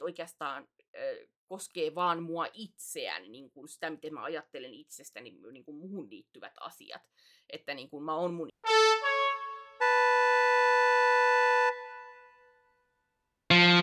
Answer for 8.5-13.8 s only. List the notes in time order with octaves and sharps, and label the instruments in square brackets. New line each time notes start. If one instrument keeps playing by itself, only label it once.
[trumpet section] A4
C#5
[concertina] B4 A5
[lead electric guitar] F3